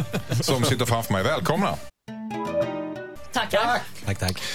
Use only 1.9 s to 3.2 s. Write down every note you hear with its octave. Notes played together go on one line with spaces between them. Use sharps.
A3
E4 G#4
E2 D5 D#5
F3 D#4 G4
F#4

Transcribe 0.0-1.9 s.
som sitter framför mig. Välkomna!